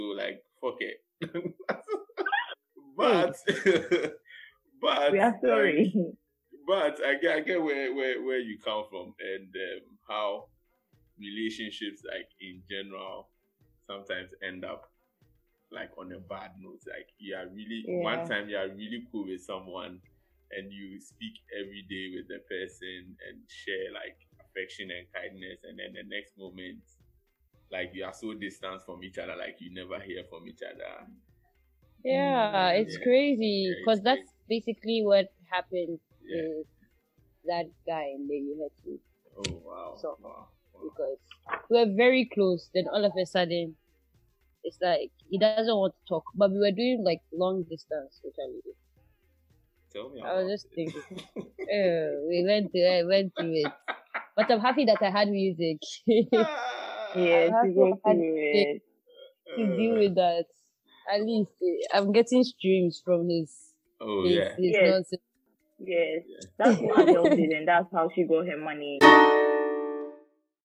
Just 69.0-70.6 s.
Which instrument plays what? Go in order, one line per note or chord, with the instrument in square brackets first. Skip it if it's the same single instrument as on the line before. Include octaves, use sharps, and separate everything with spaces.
[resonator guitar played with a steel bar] D4 D#4 F#4 A4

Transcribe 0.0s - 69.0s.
So like fuck it. but but We are like, sorry. but I get I get where where, where you come from and um, how relationships like in general sometimes end up like on a bad note. Like you are really one time you are really cool with someone and you speak every day with the person and share like affection and kindness and then the next moment like you are so distant from each other, like you never hear from each other. Yeah, mm, it's Yeah. crazy because it's that's basically what happened Yeah. with that guy in the UHC Oh wow. So- wow. Wow. because we were very close. Then all of a sudden, it's like he doesn't want to talk, but we were doing like long distance, which I did. Tell me. I was just it. thinking, oh, we went to I went to it, but I'm happy that I had music Yeah, to to go have through it. deal with that. At least eh, I'm getting streams from his Oh his, yeah. his Yes. nonsense. Yes, Yeah. that's what Adele did, and that's how she got her money.